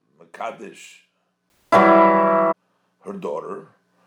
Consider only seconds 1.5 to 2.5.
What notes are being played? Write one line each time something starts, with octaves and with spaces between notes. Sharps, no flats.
E3 F#3 G3 E4